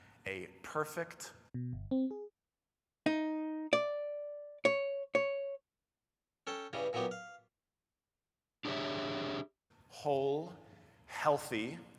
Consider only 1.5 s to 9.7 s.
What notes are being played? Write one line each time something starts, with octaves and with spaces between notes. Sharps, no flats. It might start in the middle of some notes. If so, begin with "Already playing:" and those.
B2
G1
C4
G#4
D#4
D5
C#5
C#5
C#4 A4 G5 A5
G2 C#3 E3 G3
A#2 E3 F#3 B3 G4
F5
D4 G4 G#4 C#5 E5